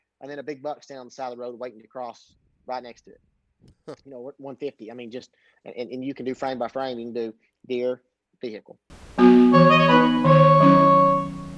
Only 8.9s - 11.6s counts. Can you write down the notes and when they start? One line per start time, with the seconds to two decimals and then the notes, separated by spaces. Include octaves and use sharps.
9.18 F#3 B3 F#4
9.53 E3 C#5
9.69 D#5
9.78 C#5
9.88 B3 D#4 B4
10.24 D#3 C#5
10.60 F#3 C#4 E4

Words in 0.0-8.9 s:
and then a big buck standing on the side of the road waiting to cross right next to it. you know, 150. I mean, just, and, and you can do frame by frame. You can do deer, vehicle.